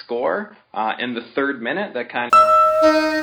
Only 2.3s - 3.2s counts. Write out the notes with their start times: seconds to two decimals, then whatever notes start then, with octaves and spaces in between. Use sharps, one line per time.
2.33 D#5 E6
2.82 D#4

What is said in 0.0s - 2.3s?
score uh, in the third minute. That kind